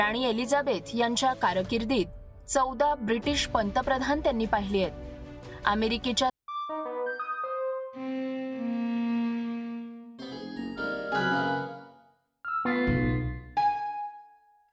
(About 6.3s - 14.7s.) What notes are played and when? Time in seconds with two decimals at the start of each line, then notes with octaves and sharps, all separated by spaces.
6.48 D6
6.69 D#4
6.85 B3
7.06 G6
7.19 D#6
7.44 C5
7.96 C4
8.56 A#3
10.19 C3 B3 C5
10.32 F1 G#4
10.56 F#1 A#5
10.77 G#1 G3 G#3 A#3 F6
11.12 C#2 C3 F#3 C4 G#4 B4
11.30 F#2 C#3 E3 A#3
12.45 E6 F6
12.65 A3 B3 F4
12.87 B1
13.57 G#5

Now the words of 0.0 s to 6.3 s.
राणी एलिझाबेथ यांच्या कारकिर्दीत चौदा ब्रिटिश पंतप्रधान त्यांनी पाहिली आहेत. अमेरिकेच्या